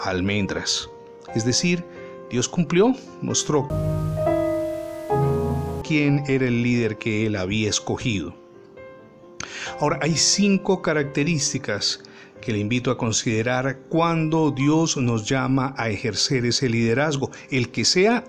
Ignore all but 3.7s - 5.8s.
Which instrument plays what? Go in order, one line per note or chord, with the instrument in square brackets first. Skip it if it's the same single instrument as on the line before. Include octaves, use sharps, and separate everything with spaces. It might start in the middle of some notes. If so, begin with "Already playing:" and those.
Already playing: [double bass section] G#1 F#2 D#3 [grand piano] D#4 D#5
[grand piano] D#5
E4 E5
[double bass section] E2 C#3 E3 A#3 [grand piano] G#4 G#5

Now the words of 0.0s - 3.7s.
almendras. Es decir, Dios cumplió, mostró